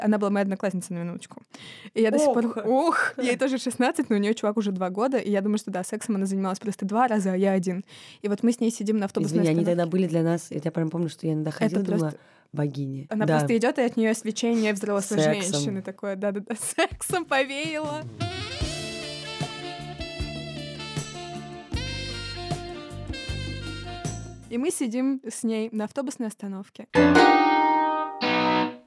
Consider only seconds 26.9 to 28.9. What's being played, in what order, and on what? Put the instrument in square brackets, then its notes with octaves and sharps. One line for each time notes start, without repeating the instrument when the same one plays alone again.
[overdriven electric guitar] F2 [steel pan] C#4 D4 B4 [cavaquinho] A5
[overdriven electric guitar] D#4 [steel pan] F4 F#5 C6 [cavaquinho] G4 A#4
[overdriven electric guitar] B3 D#4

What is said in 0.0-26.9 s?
Она была моя одноклассница на минуточку. И я до сих пор... Ух! Ей тоже 16, но у нее чувак уже два года. И я думаю, что да, сексом она занималась просто два раза, а я один. И вот мы с ней сидим на автобусной Извини, они тогда были для нас... Я прям помню, что я иногда ходила, думала, просто богини. Она да. просто идет, и от нее свечение взрослой сексом. женщины такое, да-да-да, сексом повеяло. И мы сидим с ней на автобусной остановке.